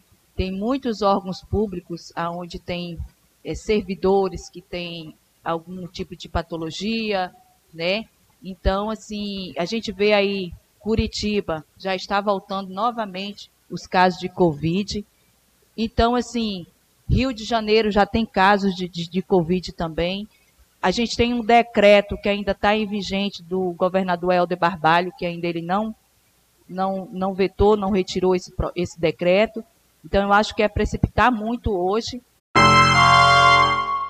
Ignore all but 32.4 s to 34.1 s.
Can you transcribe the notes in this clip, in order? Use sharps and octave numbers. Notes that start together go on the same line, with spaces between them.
F1 C6 E6
F5 C#6